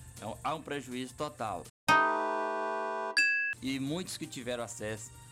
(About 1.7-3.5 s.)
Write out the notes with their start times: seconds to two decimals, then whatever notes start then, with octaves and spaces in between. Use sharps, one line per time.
1.88 A3 D#4 G4 B4
3.17 G#6 E7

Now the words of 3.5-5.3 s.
E muitos que tiveram acesso